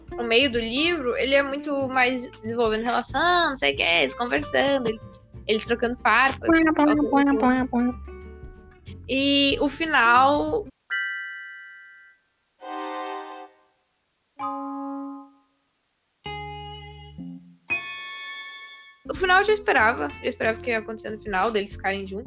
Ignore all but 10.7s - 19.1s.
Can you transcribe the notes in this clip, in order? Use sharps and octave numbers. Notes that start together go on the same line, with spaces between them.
F6 G6 A6 B6 F#7
D#4 G4 C5 F#5 A5
C#4 G#5 C6 D#6
D2 G#4
F3 C4
C#6 A6 D#7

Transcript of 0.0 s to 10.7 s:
o meio do livro, ele é muito mais desenvolvendo relação, não sei o que, eles conversando, eles, eles trocando farpas. E o final.